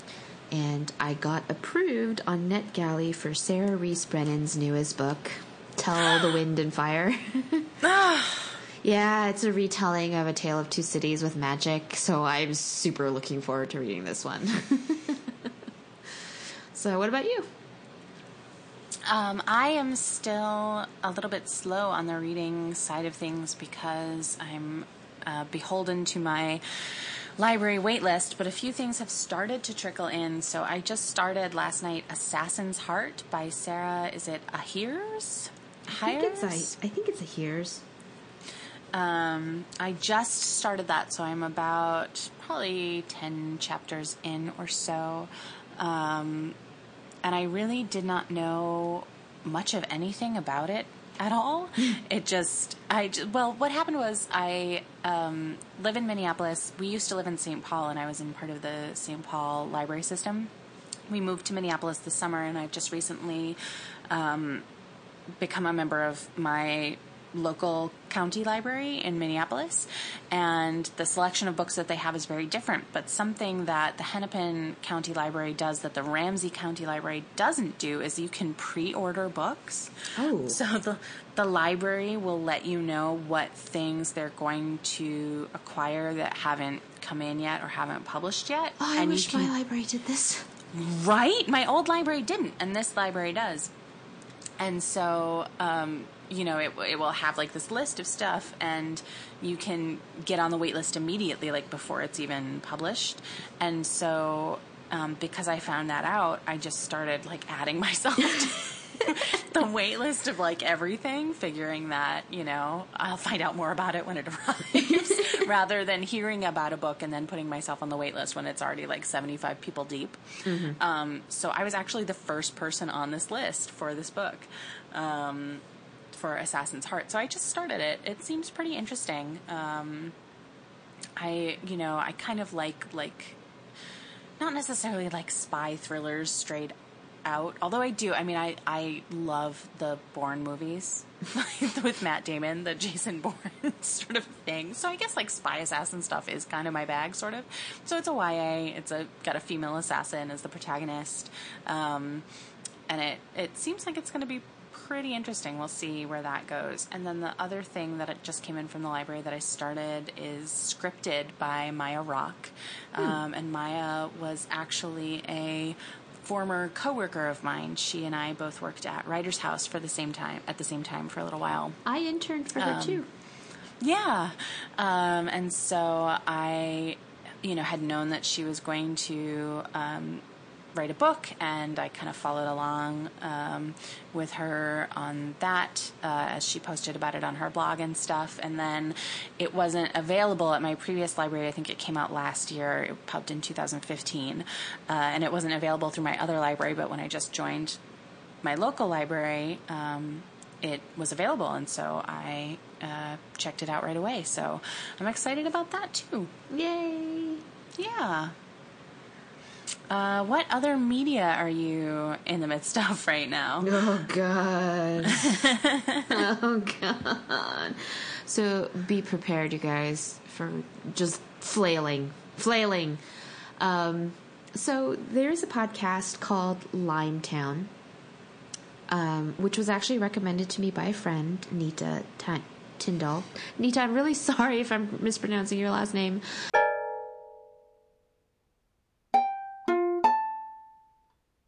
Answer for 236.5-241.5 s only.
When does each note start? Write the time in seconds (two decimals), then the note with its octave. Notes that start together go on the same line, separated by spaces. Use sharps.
236.54 A4 B4 D5 D#5 G#5 A#5
239.14 G5
239.68 F4
240.04 A5